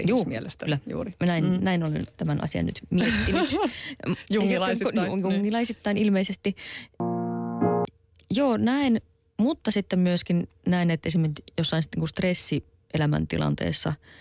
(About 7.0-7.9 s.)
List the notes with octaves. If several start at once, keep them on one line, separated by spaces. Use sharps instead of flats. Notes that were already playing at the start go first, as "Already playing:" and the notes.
Already playing: A#2 F3 A#3
A#2 F3 A#3 G#4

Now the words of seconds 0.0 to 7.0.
Juu, ihmismielestä? kyllä. Juuri. Mä näin, mm. näin olen tämän asian nyt miettinyt. Jungilaisittain, Jungilaisittain ilmeisesti.